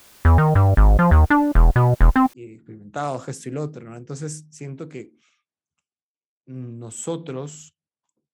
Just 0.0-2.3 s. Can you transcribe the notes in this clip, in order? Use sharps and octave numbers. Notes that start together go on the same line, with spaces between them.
E2
D#3
G2
G#1
F3
D#2
D4
E1
B2
E1
C4